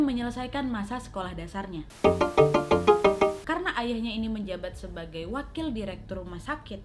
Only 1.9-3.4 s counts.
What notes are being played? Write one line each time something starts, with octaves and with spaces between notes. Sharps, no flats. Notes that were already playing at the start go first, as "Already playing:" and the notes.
F2 D#4 G4
D4 F4
D3 D#4 G4
D4 F4
F2 D4 F4
F4 G#4
G3 D#4 G4
D#4 G4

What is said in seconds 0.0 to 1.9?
menyelesaikan masa sekolah dasarnya.